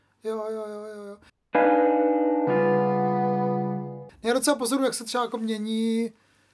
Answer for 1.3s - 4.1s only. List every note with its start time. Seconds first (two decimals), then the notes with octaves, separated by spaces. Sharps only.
1.55 D4 D#4 B4 D#5 F5 G#5
2.47 C#3 G3 B3 F4